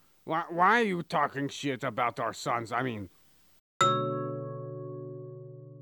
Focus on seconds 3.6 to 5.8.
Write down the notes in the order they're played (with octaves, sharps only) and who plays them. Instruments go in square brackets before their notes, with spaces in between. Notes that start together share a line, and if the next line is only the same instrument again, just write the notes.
[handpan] B2 D3 C#5 [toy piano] E6